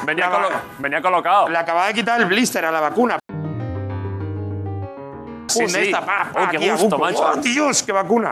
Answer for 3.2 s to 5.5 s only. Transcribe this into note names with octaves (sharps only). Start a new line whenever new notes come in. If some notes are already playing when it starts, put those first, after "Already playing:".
G2 D#3
D#4
A#2
C4
F2
G2 C3
F2
G3
D#3
G#3
D#3
G4
C#4
C#3
D#2
A#3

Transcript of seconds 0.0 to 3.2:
Venía, colo- colocado. Le acababa de quitar el blister a la vacuna.